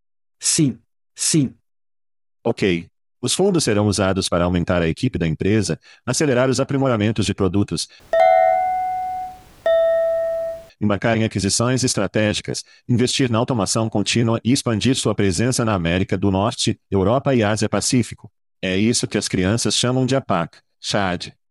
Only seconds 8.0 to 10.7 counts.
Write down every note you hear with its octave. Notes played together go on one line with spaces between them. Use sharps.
E5
F#5
E5